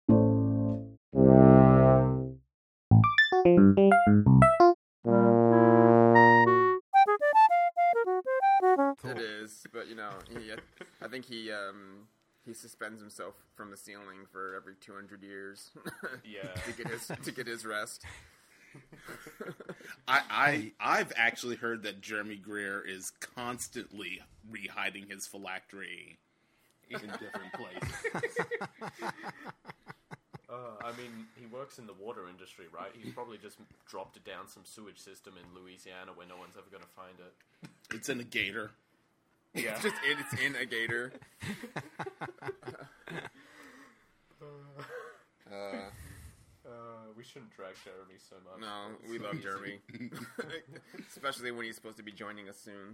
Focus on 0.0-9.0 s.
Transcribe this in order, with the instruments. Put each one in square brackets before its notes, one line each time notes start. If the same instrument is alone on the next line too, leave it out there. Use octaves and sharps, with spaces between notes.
[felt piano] A1 A3 C5 D5
[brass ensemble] C2 C3
[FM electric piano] A1
D6
A6
F#4
F3
G2
G3
F5
G#2
C2
E5
F4
[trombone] A#2 [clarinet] G3
[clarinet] E4
A#5
F#4
[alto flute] G5
G#4
D5
A5
F5
F5
A#4
F#4
C5
G5
F#4
C#4